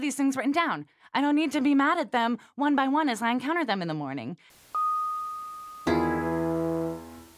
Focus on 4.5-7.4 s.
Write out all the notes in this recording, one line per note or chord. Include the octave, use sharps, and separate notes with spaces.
D#6
E2 D#3 E4 F4 G#4
E3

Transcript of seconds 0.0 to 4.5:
these things written down. I don't need to be mad at them one by one as I encounter them in the morning.